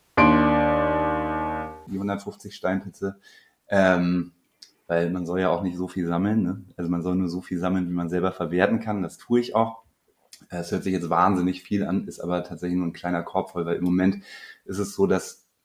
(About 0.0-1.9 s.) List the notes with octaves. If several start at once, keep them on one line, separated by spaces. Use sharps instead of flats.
D#2 D4 D5 C6 D7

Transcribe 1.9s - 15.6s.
die 150 Steinpilze, ähm, weil man soll ja auch nicht so viel sammeln. Ne? Also man soll nur so viel sammeln, wie man selber verwerten kann. Das tue ich auch. Es hört sich jetzt wahnsinnig viel an, ist aber tatsächlich nur ein kleiner Korb voll, weil im Moment ist es so, dass